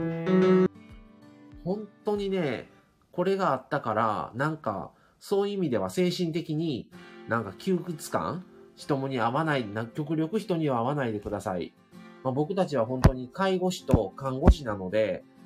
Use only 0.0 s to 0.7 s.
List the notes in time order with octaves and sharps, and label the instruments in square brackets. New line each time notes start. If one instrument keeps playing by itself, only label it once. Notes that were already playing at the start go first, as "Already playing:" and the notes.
Already playing: [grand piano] E3
F#3
F#3